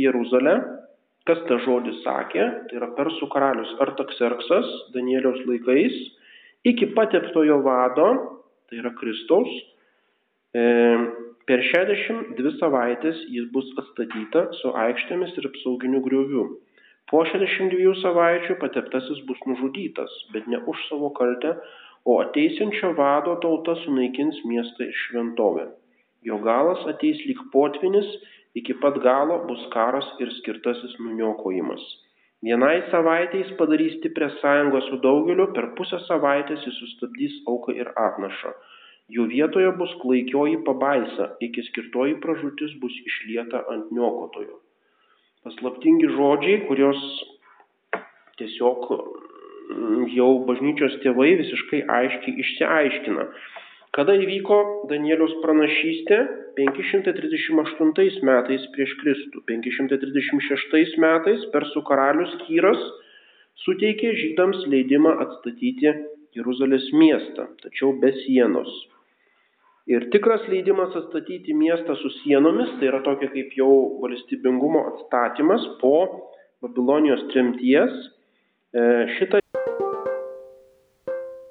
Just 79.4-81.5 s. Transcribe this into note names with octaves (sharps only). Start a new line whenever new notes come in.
C5
A#4
G4
A4
C5
C5